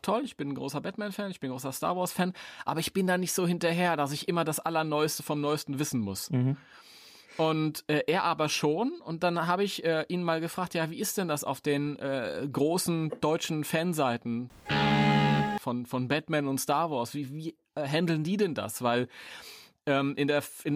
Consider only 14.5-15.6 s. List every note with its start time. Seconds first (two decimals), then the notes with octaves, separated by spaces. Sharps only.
14.70 D2 G#3 G#4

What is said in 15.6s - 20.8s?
von, von Batman und Star Wars? Wie, wie äh, handeln die denn das? Weil ähm, in, der, in